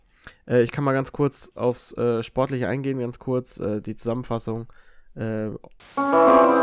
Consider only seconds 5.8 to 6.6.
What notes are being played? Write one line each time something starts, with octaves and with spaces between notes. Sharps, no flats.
C#4
E3
C4 F4 G#4 D5
E4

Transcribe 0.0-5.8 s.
Äh, ich kann mal ganz kurz aufs äh, Sportliche eingehen, ganz kurz äh, die Zusammenfassung. Äh,